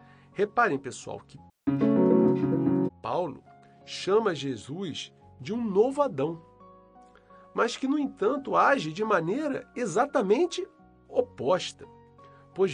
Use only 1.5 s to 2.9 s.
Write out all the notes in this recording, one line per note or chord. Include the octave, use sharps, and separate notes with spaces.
C#3
A3 C#4
F#3 B3
E3 A3
C#3 F#3
C#3
E3
C#3 F#3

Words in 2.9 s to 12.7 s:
Paulo chama Jesus de um novo Adão, mas que, no entanto, age de maneira exatamente oposta, pois